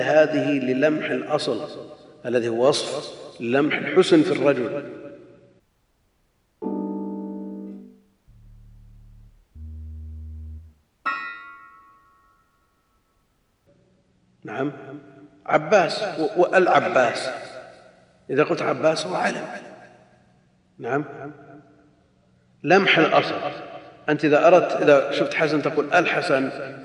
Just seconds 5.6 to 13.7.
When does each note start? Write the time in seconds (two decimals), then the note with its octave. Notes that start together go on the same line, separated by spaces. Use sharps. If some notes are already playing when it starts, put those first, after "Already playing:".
6.62 G3 B3 D4 D#4 F#4 A4
8.28 D1
9.55 D#2
11.05 C#6 E6 F6 A#6 B6 D#7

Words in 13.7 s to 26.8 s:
نعم. عباس والعباس إذا قلت عباس هو علم. نعم. لمح الأصل. أنت إذا أردت إذا شفت حسن تقول الحسن